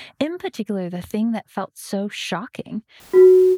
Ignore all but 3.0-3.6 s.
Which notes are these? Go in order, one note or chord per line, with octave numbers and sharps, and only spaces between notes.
F#4